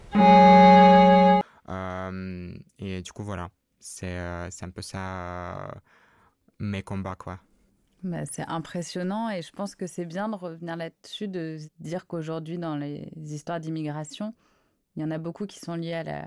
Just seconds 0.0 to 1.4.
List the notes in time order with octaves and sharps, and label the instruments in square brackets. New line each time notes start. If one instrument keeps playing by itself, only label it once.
[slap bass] F#3 G#3 [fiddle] G#4 C#5